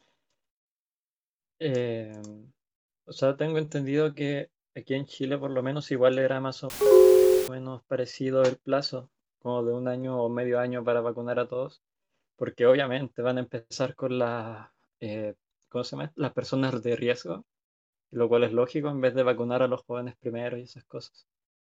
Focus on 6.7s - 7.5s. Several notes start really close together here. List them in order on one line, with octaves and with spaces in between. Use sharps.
G#4 C5 F#4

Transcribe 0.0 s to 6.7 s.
Eh, o sea, tengo entendido que aquí en Chile por lo menos igual era más o